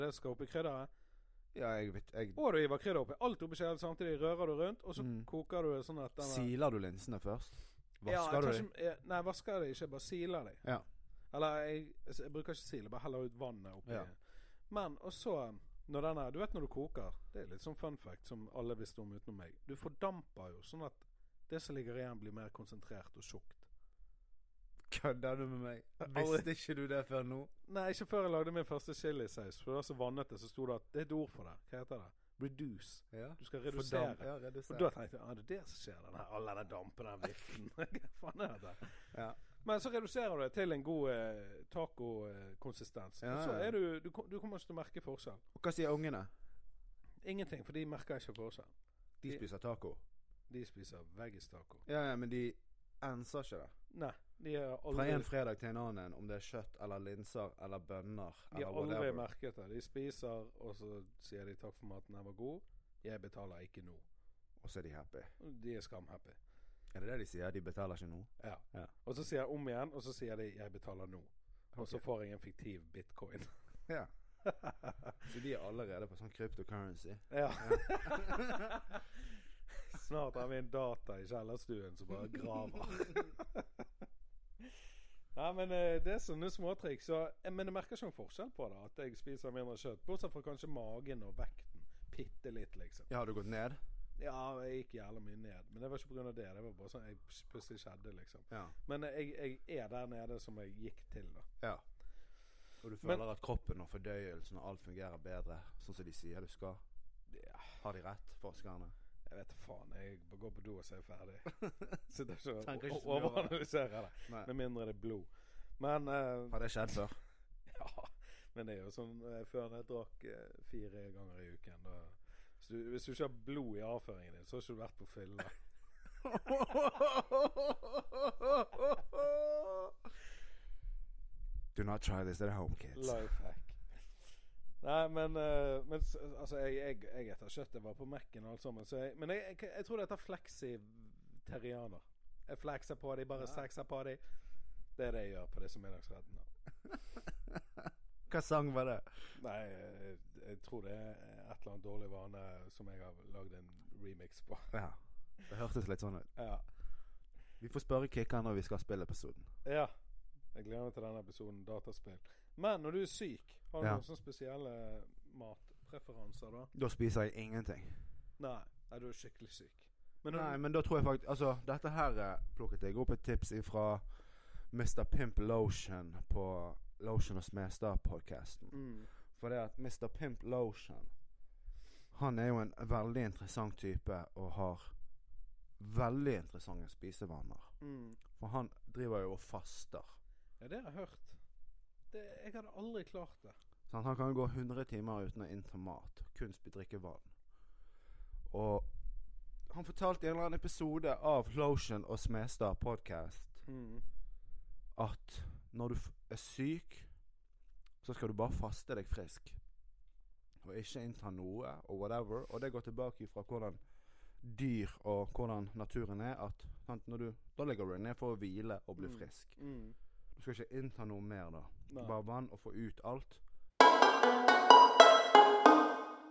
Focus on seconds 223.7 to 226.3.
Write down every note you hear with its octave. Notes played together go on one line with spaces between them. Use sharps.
E4
G4
B3
F#4
B5
E5
G#4
D#4